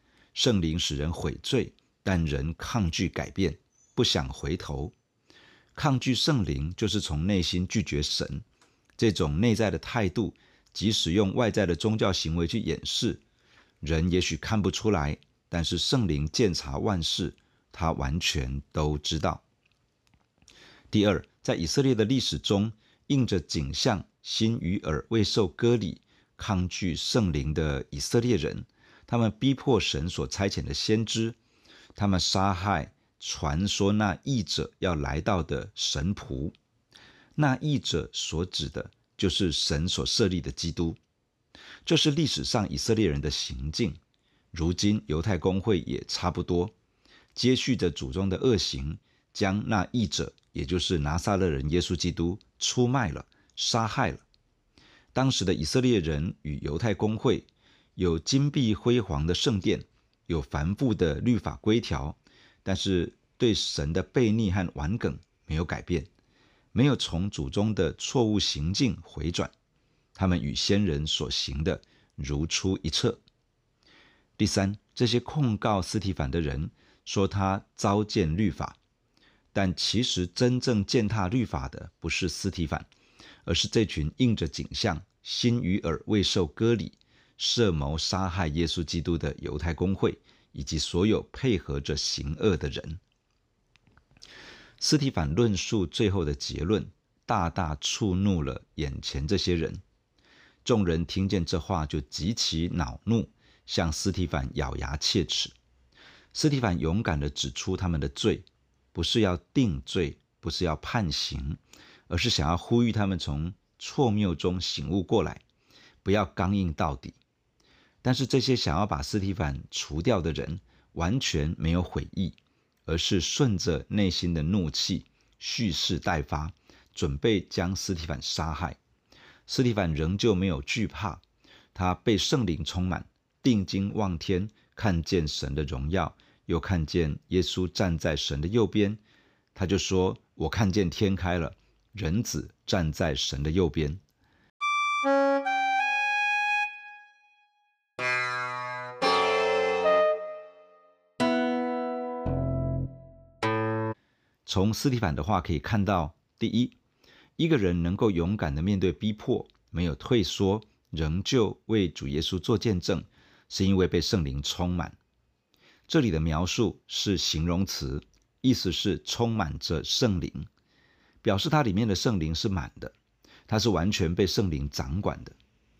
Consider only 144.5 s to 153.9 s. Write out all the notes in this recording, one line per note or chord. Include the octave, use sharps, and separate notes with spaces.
D6
C#4
G5
G#5
B2
F#2 C4 A4
D#5
B3 E4
F1
A2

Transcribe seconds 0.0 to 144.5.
圣灵使人悔罪，但人抗拒改变，不想回头。抗拒圣灵，就是从内心拒绝神。这种内在的态度，即使用外在的宗教行为去掩饰，人也许看不出来，但是圣灵鉴察万事，他完全都知道。第二，在以色列的历史中，硬着景象、心与耳未受割礼、抗拒圣灵的以色列人，他们逼迫神所差遣的先知，他们杀害传说那义者要来到的神仆。那义者所指的，就是神所设立的基督。这是历史上以色列人的行径。如今犹太公会也差不多，接续着祖宗的恶行，将那义者。也就是拿撒勒人耶稣基督出卖了、杀害了。当时的以色列人与犹太公会有金碧辉煌的圣殿，有繁复的律法规条，但是对神的悖逆和顽梗没有改变，没有从祖宗的错误行径回转，他们与先人所行的如出一辙。第三，这些控告斯提反的人说他糟践律法，但其实真正践踏律法的不是斯提反。而是这群印着景象、心与耳未受割礼、设谋杀害耶稣基督的犹太公会，以及所有配合着行恶的人。斯提凡论述最后的结论，大大触怒了眼前这些人。众人听见这话，就极其恼怒，向斯提凡咬牙切齿。斯提凡勇敢地指出他们的罪，不是要定罪，不是要判刑。而是想要呼吁他们从错谬中醒悟过来，不要刚硬到底。但是这些想要把斯提反除掉的人，完全没有悔意，而是顺着内心的怒气，蓄势待发，准备将斯提反杀害。斯提凡仍旧没有惧怕，他被圣灵充满，定睛望天，看见神的荣耀，又看见耶稣站在神的右边，他就说：“我看见天开了。”人子站在神的右边。